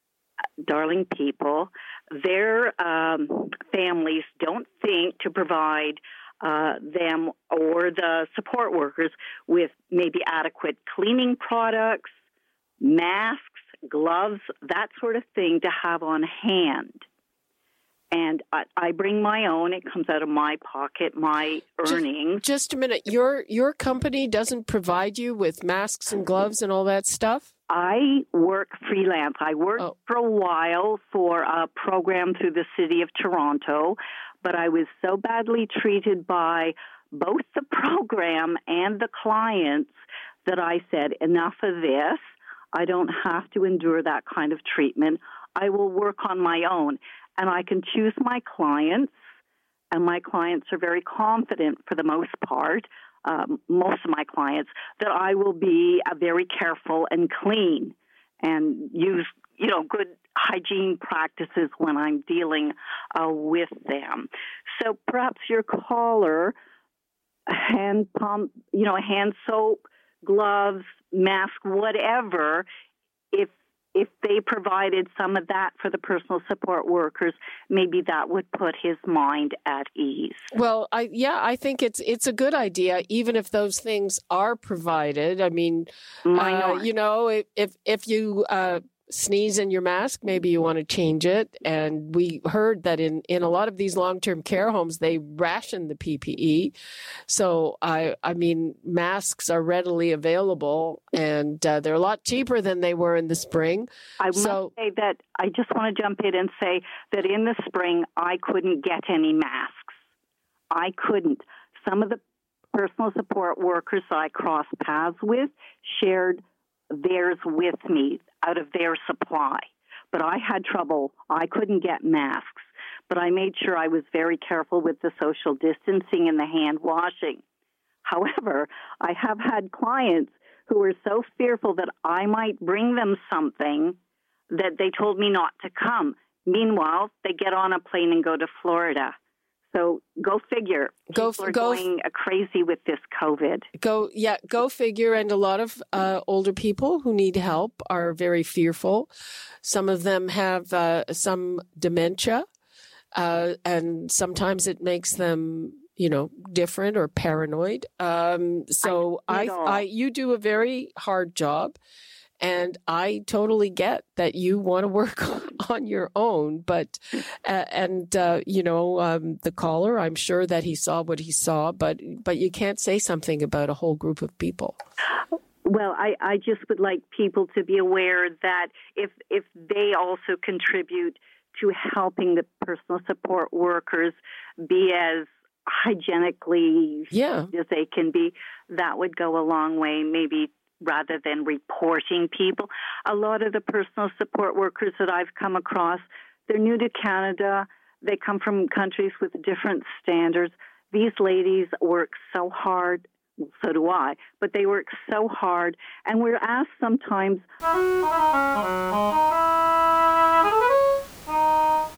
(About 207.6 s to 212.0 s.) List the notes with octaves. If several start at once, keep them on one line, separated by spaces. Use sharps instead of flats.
E4
F#4
D#4
E4
D#4
C#4
G#3
F#3
G#3
D#4
E4
G#4
A4
B4
C#5
D#4